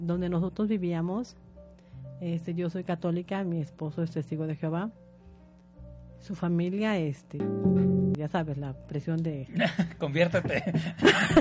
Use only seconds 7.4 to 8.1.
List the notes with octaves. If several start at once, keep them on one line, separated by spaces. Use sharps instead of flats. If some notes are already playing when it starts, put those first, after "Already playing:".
Already playing: A2 G3 D4 G4
F#1 F#2 F#3 G4